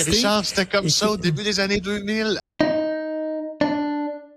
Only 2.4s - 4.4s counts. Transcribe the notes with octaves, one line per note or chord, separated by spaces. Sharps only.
D#4
D4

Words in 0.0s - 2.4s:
Oui, mais Richard, c'était comme ça au début des années 2000.